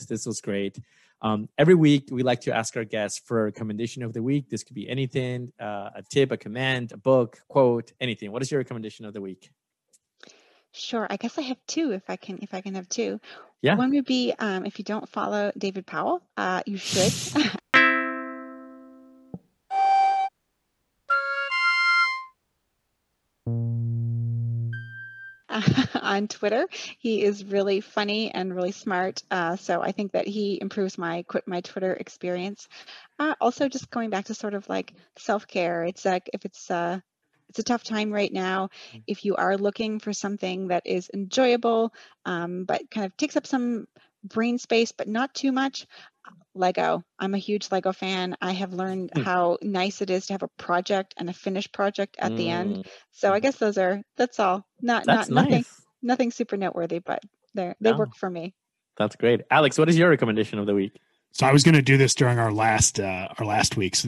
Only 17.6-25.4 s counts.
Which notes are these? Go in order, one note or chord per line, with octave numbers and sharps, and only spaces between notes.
C4 E4 E5
G5
C#5 F6
C6
A#2
G6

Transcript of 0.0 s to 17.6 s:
This was great. Um, every week, we like to ask our guests for a recommendation of the week. This could be anything uh, a tip, a command, a book, quote, anything. What is your recommendation of the week? Sure. I guess I have two if I can if I can have two. Yeah. One would be um, if you don't follow David Powell, uh, you should